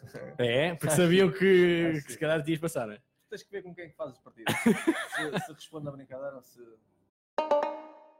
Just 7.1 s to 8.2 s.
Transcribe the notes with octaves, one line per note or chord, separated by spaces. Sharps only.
D#4
D4
D#4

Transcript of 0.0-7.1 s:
é, porque sabiam que, que que- se calhar ias passar, não é? Tu tens que ver com quem é que fazes partidas. se, se responde à brincadeira ou se.